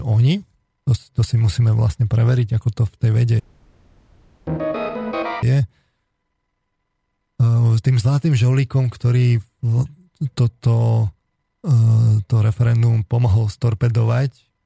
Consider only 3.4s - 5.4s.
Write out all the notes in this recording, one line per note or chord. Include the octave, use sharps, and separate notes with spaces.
D#2 D#3 E3 C4
D#4 C#5 D#5
A#3 G#4 A4 D#5 E5 D#6
A3 B4
E4 C5 D#5 G5 C#6 D#6
F5 A#5 B5 D6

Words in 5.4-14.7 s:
je. E, tým zlatým žolíkom, ktorý toto to referendum pomohol storpedovať.